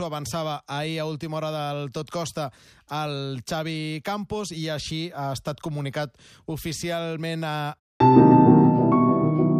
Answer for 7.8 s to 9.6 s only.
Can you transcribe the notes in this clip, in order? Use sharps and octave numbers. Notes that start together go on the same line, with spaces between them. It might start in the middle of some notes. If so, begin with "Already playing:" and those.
C3 A5
D#3 F#3 A#3 D#4
C3 A5
D#3 F#3 A#3 D#4
B2
G3 B3 E4
B2 C#6
G3 B3 E4
D#3
F#3 B3 E4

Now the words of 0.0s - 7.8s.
ho avançava ahir a última hora del Tot Costa el Xavi Campos i així ha estat comunicat oficialment a,